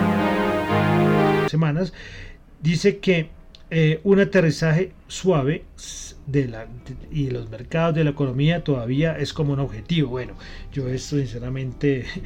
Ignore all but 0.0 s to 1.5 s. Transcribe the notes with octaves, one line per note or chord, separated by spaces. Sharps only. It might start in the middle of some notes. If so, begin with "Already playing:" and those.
Already playing: G2 F3 G#3
D#4
G#2 D#3 G#3 F4
G4